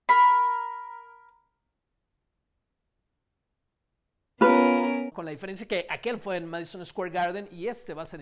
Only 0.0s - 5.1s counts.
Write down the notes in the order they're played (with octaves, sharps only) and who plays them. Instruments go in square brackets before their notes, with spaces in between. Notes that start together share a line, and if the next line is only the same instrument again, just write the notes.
[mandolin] A#4 B5
[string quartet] B3 C#4 A#4 [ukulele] F4 B4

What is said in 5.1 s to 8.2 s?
Con la diferencia que aquel fue en Madison Square Garden y este va a ser